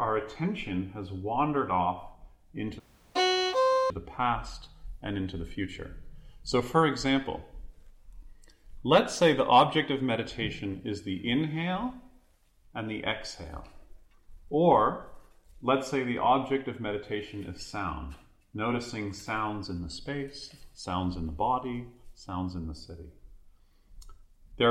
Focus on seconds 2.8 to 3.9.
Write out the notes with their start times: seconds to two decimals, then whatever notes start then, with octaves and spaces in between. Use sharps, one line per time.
3.15 F#4
3.55 C5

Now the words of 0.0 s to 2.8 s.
our attention has wandered off into